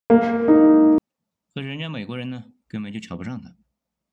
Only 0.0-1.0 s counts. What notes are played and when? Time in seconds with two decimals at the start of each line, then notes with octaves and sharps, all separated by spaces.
0.10 A#3
0.48 D#4